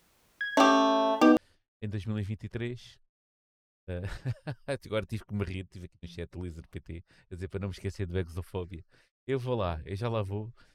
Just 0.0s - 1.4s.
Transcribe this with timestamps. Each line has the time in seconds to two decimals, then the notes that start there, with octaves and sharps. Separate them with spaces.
0.41 G#6
0.57 A3 C#4 G4
1.21 B3 D#4 G4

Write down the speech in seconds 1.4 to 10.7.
em 2023. Ah, agora tive que me rir, tive aqui no chat Lizard PT a dizer para não me esquecer de Exofobia. Eu vou lá, eu já lá vou.